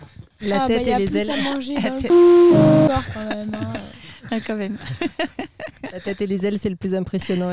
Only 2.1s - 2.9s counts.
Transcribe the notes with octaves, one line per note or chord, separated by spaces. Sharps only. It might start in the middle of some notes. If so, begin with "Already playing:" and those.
Already playing: F4
C3 D#3 G#3 C#4 D#4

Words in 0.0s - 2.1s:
La ah, tête bah, y a et les plus ailes. à manger La dans le tête.